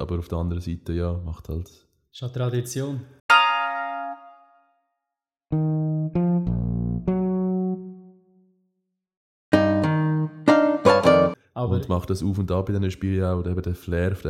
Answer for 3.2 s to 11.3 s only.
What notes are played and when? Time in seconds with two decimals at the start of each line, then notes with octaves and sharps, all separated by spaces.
3.30 C#4 F5 A#5 D#6
5.52 D#3
6.15 F3
6.47 A#1
7.08 F#3
9.53 G2 D#4
9.83 D#3
10.48 D4 D#4 F5
10.85 G2 B4 C#5 F5 A5
11.03 F2 D#3 D5